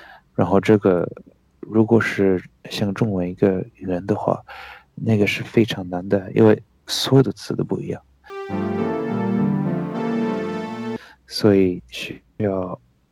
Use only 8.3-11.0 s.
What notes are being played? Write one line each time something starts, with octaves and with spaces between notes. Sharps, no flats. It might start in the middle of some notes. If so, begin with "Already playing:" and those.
Already playing: G4
G2 F3 A3
C#3 E3 A#3 A4
A#2 G3 A#3 A4
E2 D3 G3
F2 D3 F3 A3
C#3 E3 G3 A#3 A4
G2 F3 A3
A#2 A3 A4